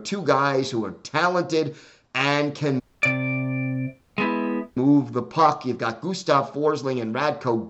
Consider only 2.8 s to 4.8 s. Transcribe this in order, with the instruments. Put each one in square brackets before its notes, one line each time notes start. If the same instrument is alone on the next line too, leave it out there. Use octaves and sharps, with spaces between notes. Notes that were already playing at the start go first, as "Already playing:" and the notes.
[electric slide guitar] C3 D5
G#3 B3 E4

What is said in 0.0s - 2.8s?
two guys who are talented and can